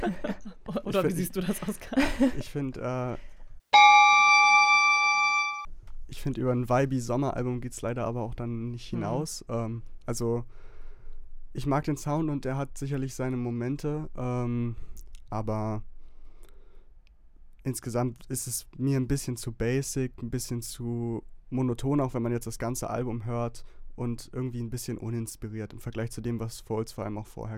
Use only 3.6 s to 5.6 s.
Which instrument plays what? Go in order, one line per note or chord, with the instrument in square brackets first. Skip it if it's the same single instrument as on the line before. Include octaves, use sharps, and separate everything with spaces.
[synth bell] G#5 [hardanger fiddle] D6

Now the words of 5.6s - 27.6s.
ich finde, über ein Vibe Sommeralbum geht es leider aber auch dann nicht mhm. hinaus. Mhm. Ähm, also ich mag den Sound und der hat sicherlich seine Momente, ähm, aber insgesamt ist es mir ein bisschen zu basic, ein bisschen zu monoton, auch wenn man jetzt das ganze Album hört und irgendwie ein bisschen uninspiriert im Vergleich zu dem, was Folds vor allem auch vorher